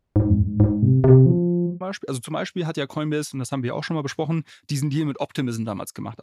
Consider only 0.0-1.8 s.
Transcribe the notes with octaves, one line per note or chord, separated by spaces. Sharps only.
G#2
F2
G#2
G#2
C3
C3
F3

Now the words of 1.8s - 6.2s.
Beispiel, also zum Beispiel hat ja Coinbase, und das haben wir auch schon mal besprochen, diesen Deal mit Optimism damals gemacht.